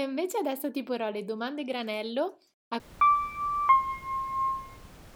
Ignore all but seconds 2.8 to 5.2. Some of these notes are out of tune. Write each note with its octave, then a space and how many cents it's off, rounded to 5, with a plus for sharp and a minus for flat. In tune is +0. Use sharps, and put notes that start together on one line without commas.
D6 -10
C6 +35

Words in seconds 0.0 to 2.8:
invece adesso ti porrò le domande granello a